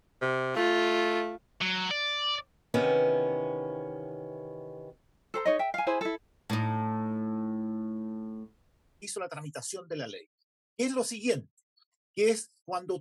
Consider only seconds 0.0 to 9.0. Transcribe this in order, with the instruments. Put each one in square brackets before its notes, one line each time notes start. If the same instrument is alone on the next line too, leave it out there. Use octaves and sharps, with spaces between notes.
[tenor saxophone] C3
[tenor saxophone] A3 [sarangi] F4
[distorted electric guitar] F#3
D5
[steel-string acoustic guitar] C3 D#3 E3 B3 C#4
[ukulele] A4 C5 A#5
D#4 C#5 D#5
E5 G5
F5 G#5
E4 G#4 C5 G#5
E4 A4
[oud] A2 D#4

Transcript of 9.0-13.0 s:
hizo la tramitación de la ley. Es lo siguiente, que es cuando